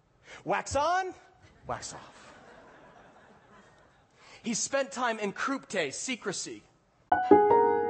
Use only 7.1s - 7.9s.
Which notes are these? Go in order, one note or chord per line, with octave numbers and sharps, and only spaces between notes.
F#5 F#6
G#4 G#5
A#4 A#5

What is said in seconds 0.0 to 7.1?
Wax on, wax off. He spent time in krypte, secrecy,